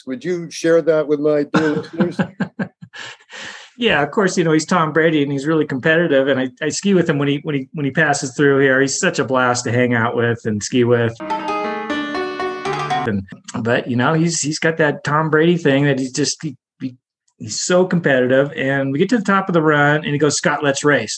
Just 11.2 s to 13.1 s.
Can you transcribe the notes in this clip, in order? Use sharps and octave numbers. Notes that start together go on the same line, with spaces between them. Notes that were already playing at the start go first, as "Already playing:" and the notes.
Already playing: G2 E3 D#4
A4
D#4
G#4
A3
D4
F#4
F#4
D2 G4
G#4
G4
C3 F#4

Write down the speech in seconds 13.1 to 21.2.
And but you know, he's he's got that Tom Brady thing that he's just he, He's so competitive. And we get to the top of the run and he goes, Scot, let's race.